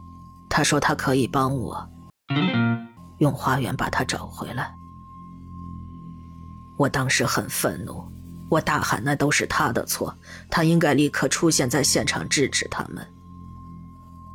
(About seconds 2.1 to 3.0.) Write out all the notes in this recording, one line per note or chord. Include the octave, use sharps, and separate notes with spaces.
C#3
D3
F#3
C4
A#2